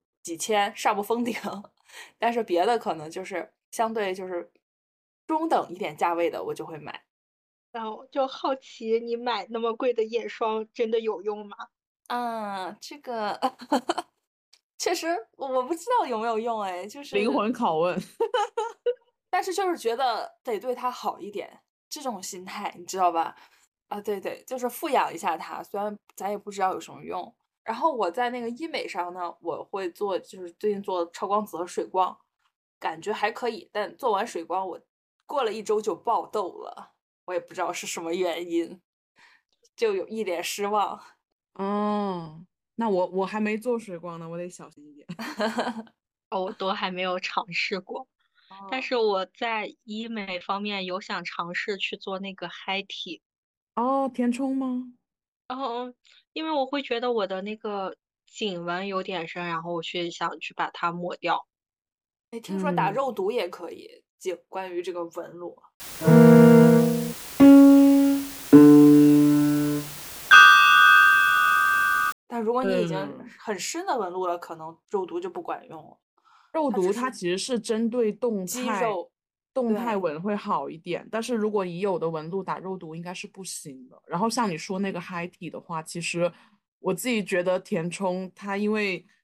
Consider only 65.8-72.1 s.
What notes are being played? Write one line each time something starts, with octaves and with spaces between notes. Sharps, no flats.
E3 A#3
C#4
D3
D6 D#6 F#6 G6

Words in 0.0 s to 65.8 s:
几千上不封顶。但是别的可能就是相对就是中等一点价位的，我就会买。然后就好奇，你买那么贵的眼霜真的有用吗？啊，这个确实我不知道有没有用，哎，就是灵魂拷问。但是就是觉得得对他好一点，这种心态你知道吧？啊，对对，就是富养一下他，虽然咱也不知道有什么用。然后我在那个医美上呢，我会做，就是最近做超光子和水光，感觉还可以。但做完水光，我过了一周就爆痘了，我也不知道是什么原因，就有一点失望。哦，那我我还没做水光呢，我得小心一点。哦，我都还没有尝试过。但是我在医美方面有想尝试去做那个嗨体，哦，填充吗？哦，因为我会觉得我的那个颈纹有点深，然后我去想去把它抹掉。哎，听说打肉毒也可以，就关于这个纹路。